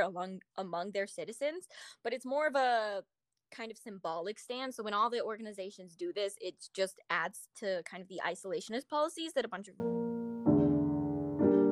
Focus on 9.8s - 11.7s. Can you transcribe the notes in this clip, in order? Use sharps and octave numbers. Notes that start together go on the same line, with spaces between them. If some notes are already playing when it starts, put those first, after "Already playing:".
Already playing: A#2 F3 A#3
E2 D3 A3
A#2 G3 A#3 D4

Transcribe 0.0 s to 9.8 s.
among among their citizens, but it's more of a kind of symbolic stand. So when all the organizations do this, it just adds to kind of the isolationist policies that a bunch of